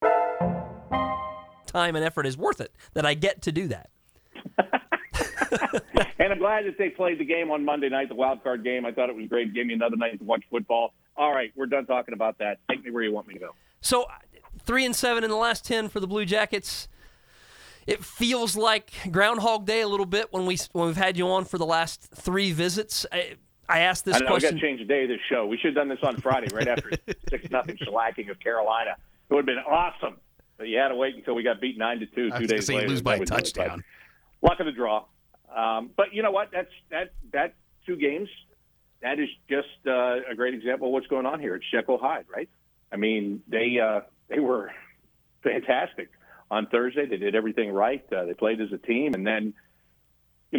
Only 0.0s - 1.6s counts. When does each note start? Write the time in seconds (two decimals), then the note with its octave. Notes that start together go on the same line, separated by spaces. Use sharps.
0.02 D#4 A4 B4 E5 F5 A5
0.41 D2 B2 F3
0.91 C2 F2 C4 D#5 C6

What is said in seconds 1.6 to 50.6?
time and effort is worth it. That I get to do that. And I'm glad that they played the game on Monday night, the wild card game. I thought it was great. Gave me another night to watch football. All right, we're done talking about that. Take me where you want me to go. So three and seven in the last ten for the Blue Jackets. It feels like Groundhog Day a little bit when we when we've had you on for the last three visits. I, I asked this I know we got to change the day of this show. We should have done this on Friday, right after six nothing shellacking of Carolina. It would have been awesome. But you had to wait until we got beat nine to two I two days say you later. lose by a would do it. touchdown. But Luck of the draw. Um, but you know what? That's that that two games. That is just uh, a great example of what's going on here. It's Jekyll Hyde, right? I mean, they uh, they were fantastic on Thursday. They did everything right. Uh, they played as a team, and then you